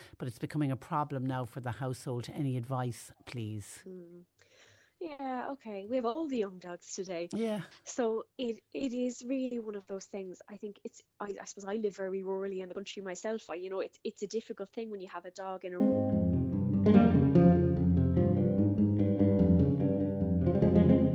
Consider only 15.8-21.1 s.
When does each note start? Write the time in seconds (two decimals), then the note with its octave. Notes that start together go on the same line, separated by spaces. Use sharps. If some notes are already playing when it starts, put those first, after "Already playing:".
Already playing: G#3 C4
15.92 G#2
16.12 F2
16.33 C3
16.53 G2
16.73 G2
16.86 G#3
16.94 F2 G3 A#3
17.15 C#3
17.35 F2 F3
17.56 C#3
17.77 F2
17.97 C3
18.17 G2 F3
18.37 G2
18.58 G#2
18.78 G#2
18.99 G2
19.19 G2
19.39 F2
19.59 C#3
19.80 G2
20.00 G2
20.21 F2
20.42 C3 F3
20.55 G3
20.62 F2 F3 G#3
20.75 F3 G#3
20.82 C#3
20.89 G#3 C4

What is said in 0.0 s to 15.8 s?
but it's becoming a problem now for the household. Any advice, please? Mm. Yeah, okay. We have all the young dogs today. Yeah. So it it is really one of those things. I think it's I, I suppose I live very rurally in the country myself. I you know it's it's a difficult thing when you have a dog in a